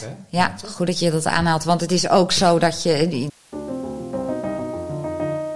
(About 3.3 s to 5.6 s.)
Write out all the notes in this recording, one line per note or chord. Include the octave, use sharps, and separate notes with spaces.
D2 D4
C3 F3 C4
D2
C3 F3
C2 C4
B2 D#4
C2 D#4
B2 D#4
F2
D3 F3
F2 D#4
D3 F3 D#4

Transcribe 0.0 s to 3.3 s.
kijken. Ja, goed dat je dat aanhaalt. Want het is ook zo dat je.